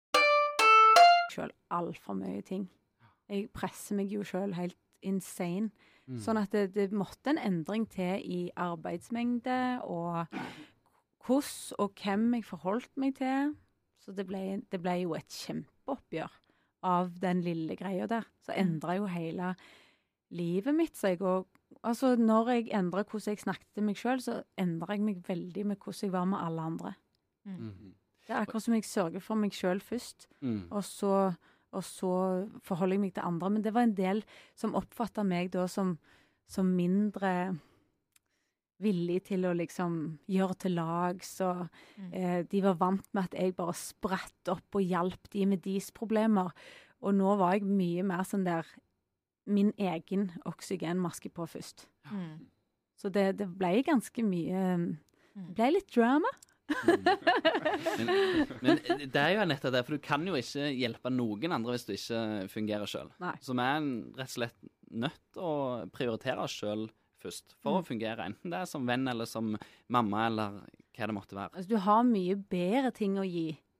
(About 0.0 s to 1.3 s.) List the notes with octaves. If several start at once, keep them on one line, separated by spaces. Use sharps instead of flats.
D5
A4
F5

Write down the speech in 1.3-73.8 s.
sjøl altfor mye ting. Jeg presser meg jo sjøl helt insane. Sånn at det, det måtte en endring til i arbeidsmengde og hvordan og hvem jeg forholdt meg til. Så det ble, det ble jo et kjempeoppgjør av den lille greia der. Så endra jo hele livet mitt seg. Og altså, når jeg endra hvordan jeg snakket til meg sjøl, så endra jeg meg veldig med hvordan jeg var med alle andre. Det er akkurat som jeg sørger for meg sjøl først, Mm. og så, og så forholder jeg meg til andre. Men det var en del som oppfatta meg da som, som mindre villig til å liksom gjøre til lags, og eh, de var vant med at jeg bare spratt opp og hjalp de med deres problemer. Og nå var jeg mye mer sånn der min egen oksygenmaske på først. Så det, det ble ganske mye Det ble litt drama. Men, men det er jo nettopp det, for du kan jo ikke hjelpe noen andre hvis du ikke fungerer sjøl. Så vi er rett og slett nødt til å prioritere oss sjøl først for å fungere, enten det er som venn eller som mamma eller hva det måtte være. Altså, du har mye bedre ting å gi